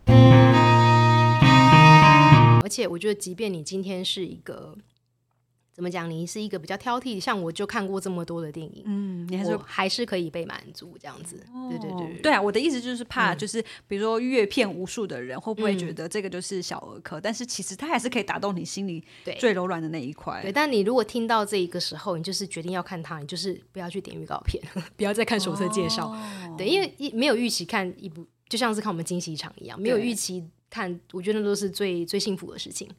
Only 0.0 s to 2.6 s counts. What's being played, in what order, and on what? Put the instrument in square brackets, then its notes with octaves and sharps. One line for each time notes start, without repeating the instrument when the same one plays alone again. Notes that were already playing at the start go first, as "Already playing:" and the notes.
[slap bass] A#2 [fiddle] C4
[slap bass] A#2
[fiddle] D#4
[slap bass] C3 [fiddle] D#4
[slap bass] D#3
D3
A#2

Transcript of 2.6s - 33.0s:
而且我觉得，即便你今天是一个怎么讲，你是一个比较挑剔，像我就看过这么多的电影，嗯，你还是还是可以被满足这样子。对对对对啊，我的意思就是怕，就是比如说阅片无数的人会不会觉得这个就是小儿科？但是其实它还是可以打动你心里最柔软的那一块。对，但你如果听到这一个时候，你就是决定要看它，你就是不要去点预告片，不要再看手册介绍。哦对，因为一没有预期看一部，就像是看我们惊喜场一样，没有预期看，我觉得那都是最最幸福的事情。